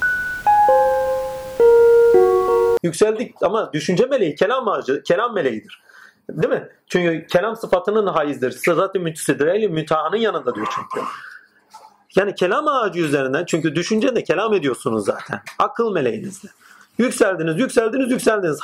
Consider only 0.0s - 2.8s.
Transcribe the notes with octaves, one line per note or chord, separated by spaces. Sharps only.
F#6
G#5
C5
A#4
F#4
A#4